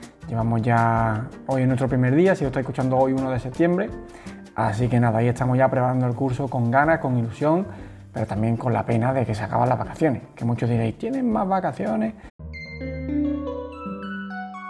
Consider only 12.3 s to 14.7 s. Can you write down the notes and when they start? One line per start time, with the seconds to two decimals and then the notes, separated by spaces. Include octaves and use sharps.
12.39 D#2
12.53 C7
12.65 D#2
12.81 C4
13.09 D4
13.24 C#5
13.47 B4
13.72 E6
13.86 G3
14.03 F#6
14.30 F#5
14.54 C#6